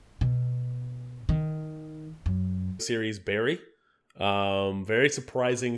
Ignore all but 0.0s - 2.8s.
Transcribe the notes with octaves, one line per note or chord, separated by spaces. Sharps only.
B2
D#3
F#2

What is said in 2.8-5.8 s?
series Barry. Um, very surprising